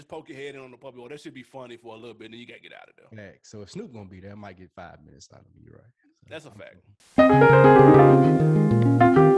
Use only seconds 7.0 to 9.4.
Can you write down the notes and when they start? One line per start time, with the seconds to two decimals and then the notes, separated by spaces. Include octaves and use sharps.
7.18 C4 D#5
7.29 G#4
7.33 C#3
7.41 A#4
7.49 C#3 C5
7.64 C4 G#4
7.76 G4
7.79 C#3
7.87 D#4
7.94 C#3 F4 G4
8.10 C4
8.24 D#3
8.40 D#3
8.56 G#3
8.71 A#2
8.85 C#4
9.00 C4 F4
9.16 D#3 G4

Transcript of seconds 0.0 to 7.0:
Just poke your head in on the puppy. Well, that should be funny for a little bit, and then you gotta get out of there. So if Snoop gonna be there, I might get five minutes out of me. You're right. So That's a I'm, fact.